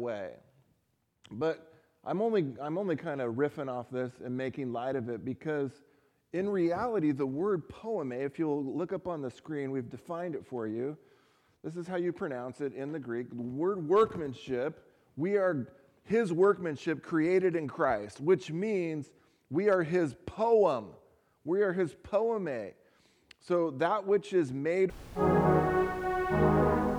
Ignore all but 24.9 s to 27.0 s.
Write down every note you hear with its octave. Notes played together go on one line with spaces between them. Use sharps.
E2 D#3 F#3 G#4
F#4
F#4
D#2 D#3 G#3
B3